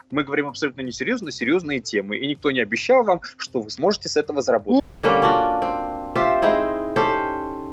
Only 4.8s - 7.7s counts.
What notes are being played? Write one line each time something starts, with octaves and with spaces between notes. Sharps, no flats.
D3 G3 A#3 C#4
C#4 D4 F4 F#4
C4
F4 G4 C5 E5
G#3 C4 D#4 E4
C#4 G4 A4 C5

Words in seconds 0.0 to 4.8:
Мы говорим абсолютно несерьезно, серьезные темы. И никто не обещал вам, что вы сможете с этого заработать.